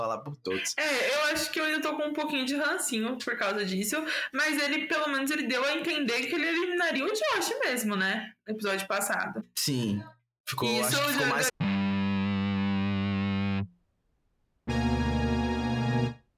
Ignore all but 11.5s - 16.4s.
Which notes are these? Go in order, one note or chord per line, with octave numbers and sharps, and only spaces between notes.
E2 G2
D2 B2 A#3 G#5 A#5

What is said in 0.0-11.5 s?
falar por todos. É, eu acho que eu ainda tô com um pouquinho de rancinho por causa disso, mas ele, pelo menos, ele deu a entender que ele eliminaria o Josh mesmo, né? No episódio passado. Sim. Ficou, Isso acho ficou mais